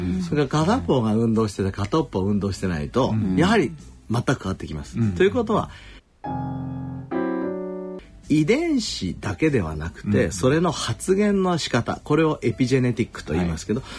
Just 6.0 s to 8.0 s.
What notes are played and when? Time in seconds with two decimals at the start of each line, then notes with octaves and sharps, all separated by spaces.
6.24 F1 C3 D#3 G#5
7.11 F#3 C4 E4 G4
7.42 F#3 D4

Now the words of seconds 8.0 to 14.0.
遺伝子だけではなくて、それの発現の仕方これをエピジェネティックと言いますけど、